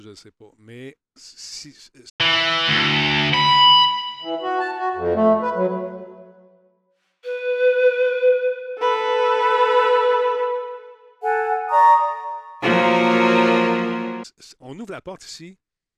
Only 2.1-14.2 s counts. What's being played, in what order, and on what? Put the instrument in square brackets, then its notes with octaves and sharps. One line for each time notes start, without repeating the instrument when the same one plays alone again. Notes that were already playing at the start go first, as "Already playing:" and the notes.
[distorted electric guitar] E3
D2
B5
[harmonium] E3
F#4
A5
F#4
F2
A3
B4
F#3
[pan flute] B4
[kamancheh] A4 B4
[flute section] A4 F#5 G#5
D5 A#5 C#6 D#6
[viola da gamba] F3 F#3 A#3